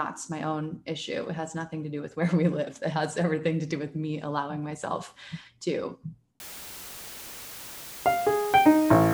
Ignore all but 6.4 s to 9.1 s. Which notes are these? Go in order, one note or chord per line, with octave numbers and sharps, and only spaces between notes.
F5
G#4
G5
D#4
A1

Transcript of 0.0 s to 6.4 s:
that's my own issue. It has nothing to do with where we live, it has everything to do with me allowing myself to